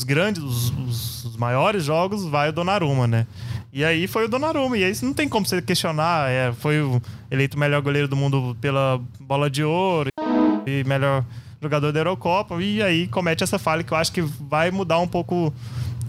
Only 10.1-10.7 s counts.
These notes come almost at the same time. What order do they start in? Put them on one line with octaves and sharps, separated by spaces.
D#4 A3 B3 E4 G#3